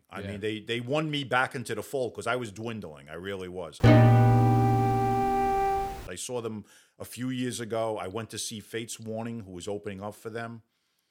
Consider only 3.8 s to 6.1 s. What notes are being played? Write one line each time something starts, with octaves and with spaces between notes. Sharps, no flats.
A#2 B3 D4 D#4 G4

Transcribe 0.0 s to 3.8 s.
I Yeah. mean, they they won me back into the fold because I was dwindling. I really was.